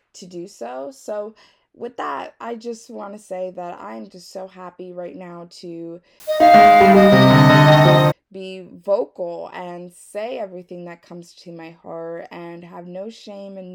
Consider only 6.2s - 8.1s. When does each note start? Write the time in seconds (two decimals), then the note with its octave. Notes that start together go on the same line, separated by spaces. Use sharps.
6.28 D#5
6.40 D#4 F5
6.54 G#3
6.80 G3
6.94 G3 D#5
7.12 C3
7.30 D3
7.50 D3
7.67 D#3
7.85 F3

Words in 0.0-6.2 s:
to do so. So, with that, I just want to say that I'm just so happy right now to